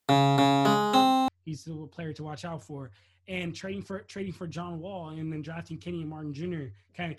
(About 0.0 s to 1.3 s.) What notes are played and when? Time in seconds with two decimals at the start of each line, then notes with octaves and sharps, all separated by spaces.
0.09 C#3
0.38 C#3
0.65 G#3
0.94 C4